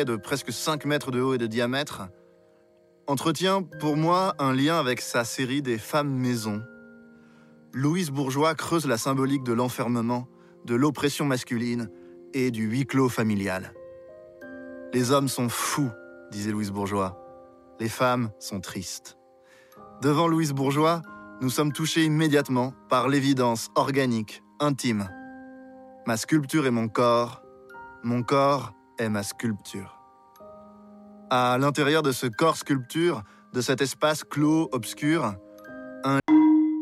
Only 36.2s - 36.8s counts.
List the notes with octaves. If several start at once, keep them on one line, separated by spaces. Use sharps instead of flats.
D#4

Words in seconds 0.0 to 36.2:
de presque 5 mètres de haut et de diamètre, entretient pour moi un lien avec sa série des femmes maisons. Louise Bourgeois creuse la symbolique de l'enfermement, de l'oppression masculine et du huis clos familial. Les hommes sont fous, disait Louise Bourgeois. Les femmes sont tristes. Devant Louise Bourgeois, nous sommes touchés immédiatement par l'évidence organique, intime. Ma sculpture est mon corps, mon corps est ma sculpture. À l'intérieur de ce corps sculpture, de cet espace clos, obscur, un